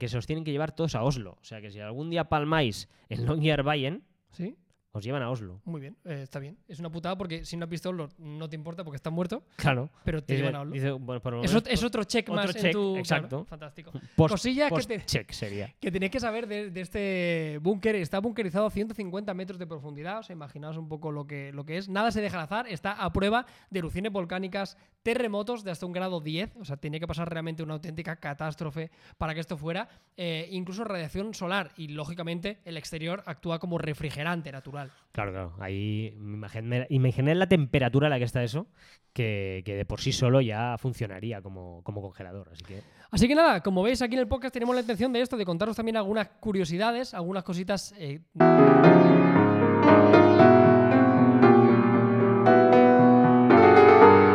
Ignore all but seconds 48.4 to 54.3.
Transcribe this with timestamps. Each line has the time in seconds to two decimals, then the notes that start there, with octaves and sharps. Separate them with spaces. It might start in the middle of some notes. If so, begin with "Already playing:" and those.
Already playing: E2 E4 F#4
48.58 C#3 G#4
48.67 G4
48.76 F#4
48.84 F3 D#4 F4
49.10 C#3
49.36 G#2
49.61 A#3
49.83 D4
49.87 G#2 D#4
50.13 G#2 D#4 F4
50.39 B2 E4 F#4
50.65 B2
50.91 C4
51.17 B2
51.42 A#2 F4 G4
51.68 G3
51.94 A#2
52.20 G3
52.46 B3 E4 F#4
52.72 B3
52.98 B2
53.24 B2
53.50 G2 F4 G4
53.57 A4
53.62 F#4 G#4
53.75 G3 F#4 G#4
53.88 G4 A4
54.01 G2 G#4 A#4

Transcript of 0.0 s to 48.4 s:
Que se los tienen que llevar todos a Oslo. O sea, que si algún día palmáis en Longyearbyen, ¿Sí? Os llevan a Oslo. Muy bien, eh, está bien. Es una putada porque si no has visto Oslo no te importa porque estás muerto, Claro. pero te Dice- llevan a Oslo. dice, bueno, por lo Es, otro check otro más en check, tu. exacto. claro, fantástico. post- Cosillas que te- post-check sería. Que tenéis que saber de, de este búnker. Está bunkerizado a 150 metros de profundidad. O sea, imaginaos un poco lo que, lo que es. Nada se deja al azar. Está a prueba de erupciones volcánicas, terremotos de hasta un grado 10. O sea, tenía que pasar realmente una auténtica catástrofe para que esto fuera. Eh, incluso radiación solar. Y lógicamente el exterior actúa como refrigerante natural. Animal. Claro, claro. Ahí me imaginé, imaginé la temperatura a la que está eso, que, que de por sí solo ya funcionaría como, como congelador. Así que Así que nada, como veis aquí en el podcast tenemos la intención de esto, de contaros también algunas curiosidades, algunas cositas eh,